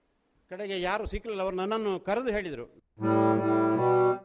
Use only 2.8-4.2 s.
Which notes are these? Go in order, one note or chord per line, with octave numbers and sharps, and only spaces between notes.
A2 G3
A2 G3
B2 G3